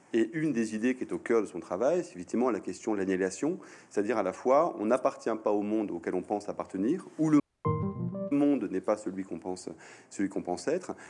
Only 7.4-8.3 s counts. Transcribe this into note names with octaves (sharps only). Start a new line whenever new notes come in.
F#2 A2 D#3 A#4 C6
G3
B2 F3
G3 D5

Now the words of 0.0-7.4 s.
Et une des idées qui est au cœur de son travail, c'est effectivement la question de l'annihilation, c'est-à-dire à la fois, on n'appartient pas au monde auquel on pense appartenir, ou le